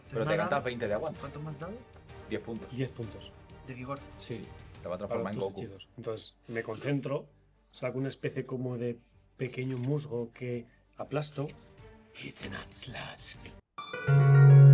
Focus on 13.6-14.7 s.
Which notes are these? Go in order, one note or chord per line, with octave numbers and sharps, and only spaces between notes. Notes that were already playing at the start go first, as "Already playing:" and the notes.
D6
B4
C#3
F#4
A#4
C#5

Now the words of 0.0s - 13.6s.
Pero ¿Me te gastas dado- 20 de aguante. ¿Cuánto me has dado? 10 puntos. 10 puntos. De vigor. Sí. Sí. Te va a para transformar en Goku. hechizos. Entonces, me concentro, saco una especie como de pequeño musgo que aplasto